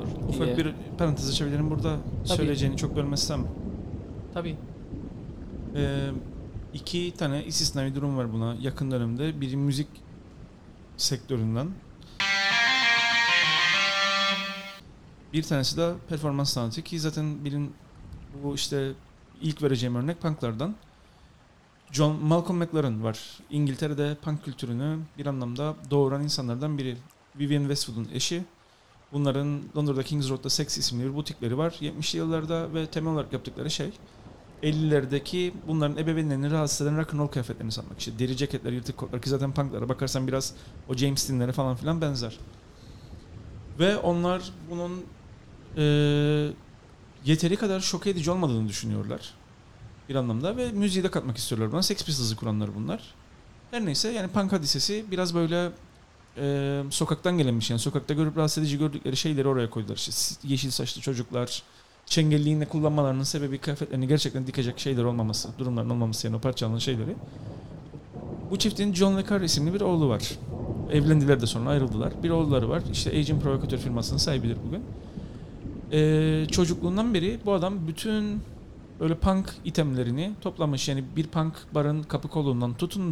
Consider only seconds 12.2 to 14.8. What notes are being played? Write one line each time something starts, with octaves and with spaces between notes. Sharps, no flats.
G3
A#3
C4
A#3
A#3
A#3
F3
D#3
F3
G3